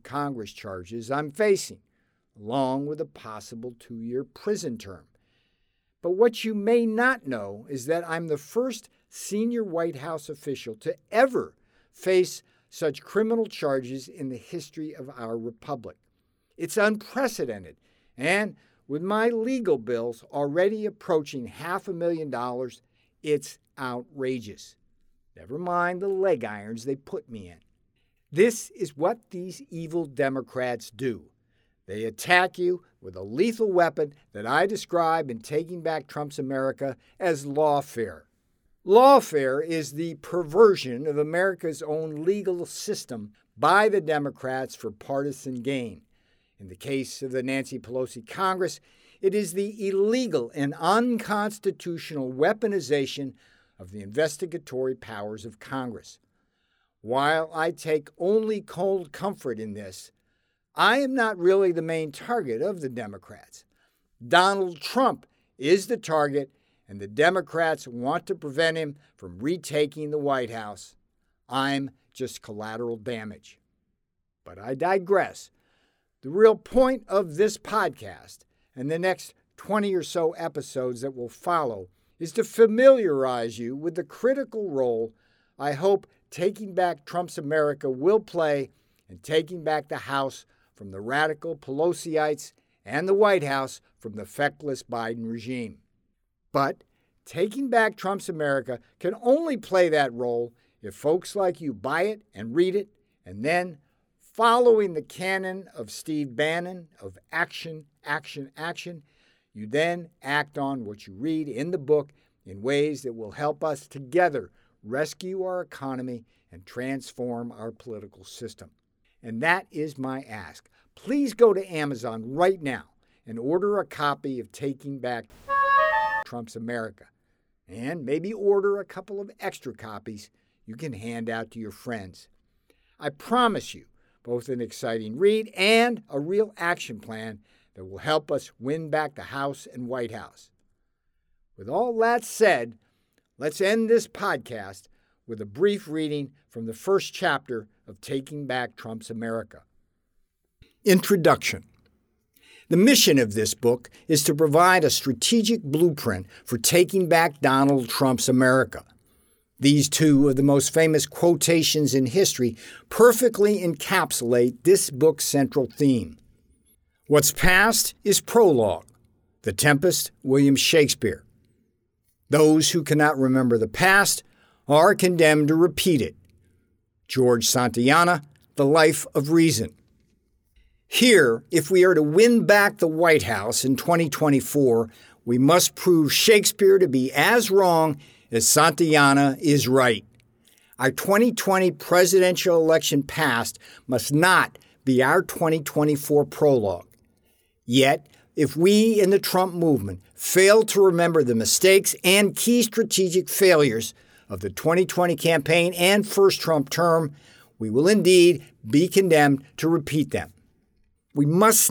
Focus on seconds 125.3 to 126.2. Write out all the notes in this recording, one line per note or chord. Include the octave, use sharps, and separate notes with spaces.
C#5
C#5
D#5
A5